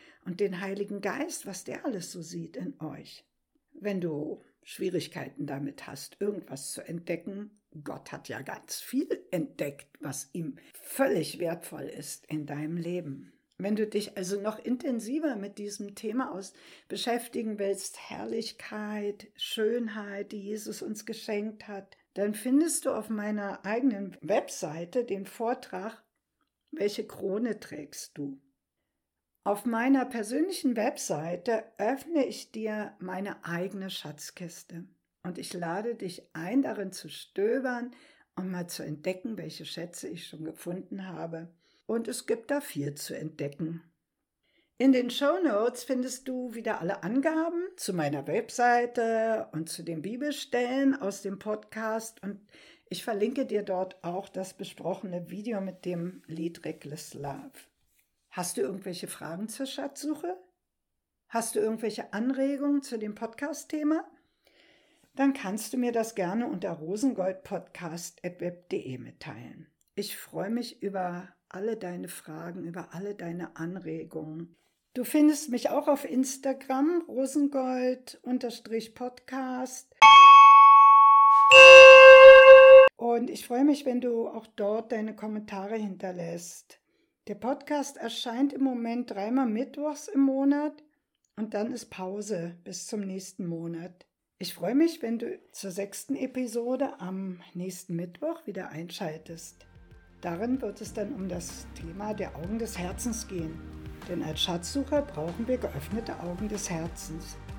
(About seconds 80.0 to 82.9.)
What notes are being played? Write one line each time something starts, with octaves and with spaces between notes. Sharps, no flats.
A5 C#6 C#7
C5 E7 F7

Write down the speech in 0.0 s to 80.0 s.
und den Heiligen Geist, was der alles so sieht in euch. Wenn du Schwierigkeiten damit hast, irgendwas zu entdecken. Gott hat ja ganz viel entdeckt, was ihm völlig wertvoll ist in deinem Leben. Wenn du dich also noch intensiver mit diesem Thema aus beschäftigen willst, Herrlichkeit, Schönheit, die Jesus uns geschenkt hat, dann findest du auf meiner eigenen Webseite den Vortrag, welche Krone trägst du? Auf meiner persönlichen Webseite öffne ich dir meine eigene Schatzkiste und ich lade dich ein, darin zu stöbern und mal zu entdecken, welche Schätze ich schon gefunden habe. Und es gibt da viel zu entdecken. In den Show Notes findest du wieder alle Angaben zu meiner Webseite und zu den Bibelstellen aus dem Podcast und ich verlinke dir dort auch das besprochene Video mit dem Lied Reckless Love. Hast du irgendwelche Fragen zur Schatzsuche? Hast du irgendwelche Anregungen zu dem Podcast-Thema? Dann kannst du mir das gerne unter rosengoldpodcast.web.de mitteilen. Ich freue mich über alle deine Fragen, über alle deine Anregungen. Du findest mich auch auf Instagram, rosengold-podcast.